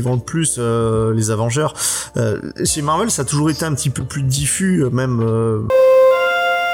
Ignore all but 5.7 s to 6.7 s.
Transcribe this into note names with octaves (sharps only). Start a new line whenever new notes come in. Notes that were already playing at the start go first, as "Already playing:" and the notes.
Already playing: C5
F5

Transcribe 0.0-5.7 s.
vend le plus euh, les Avengers. Euh, chez Marvel, ça a toujours été un petit peu plus diffus, euh, même euh,